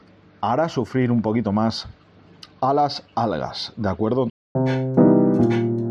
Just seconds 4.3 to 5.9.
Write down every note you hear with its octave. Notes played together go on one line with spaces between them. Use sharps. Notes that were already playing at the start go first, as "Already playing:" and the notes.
C3
E3 G3 B3 D#4
A#2